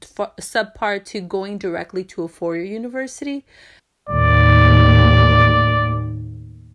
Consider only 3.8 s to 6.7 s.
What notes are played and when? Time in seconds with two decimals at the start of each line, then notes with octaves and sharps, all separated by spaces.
4.09 D#2 A2 D5